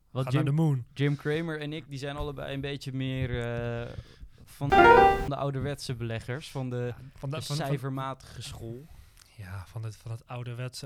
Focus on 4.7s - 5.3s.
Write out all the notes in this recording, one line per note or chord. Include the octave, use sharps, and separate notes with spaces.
G4
F4
A#4
B4
G4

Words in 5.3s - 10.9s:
de ouderwetse beleggers. Van de, Ja, van, de de, van, van, cijfermatige school. Ja, van, het, van het ouderwetse